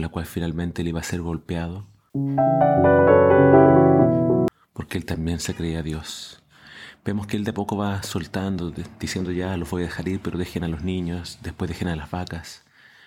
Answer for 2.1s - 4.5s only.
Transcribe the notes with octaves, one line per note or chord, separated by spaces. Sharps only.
C#3
E5 G5
E3
D5 F#5
F#2
B4 D5
B4
F#2 A4 C#5
G4 B4
C#3
E4 G4
E3 G4
F#4
B2 E4
F#3